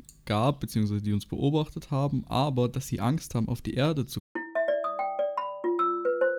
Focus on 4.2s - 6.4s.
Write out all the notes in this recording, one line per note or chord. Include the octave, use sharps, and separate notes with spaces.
E4
E5
D5
D#6
G5
D5
B5
F4
E6
B4
C5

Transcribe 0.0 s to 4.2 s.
gab, beziehungsweise die uns beobachtet haben, aber dass sie Angst haben, auf die Erde zu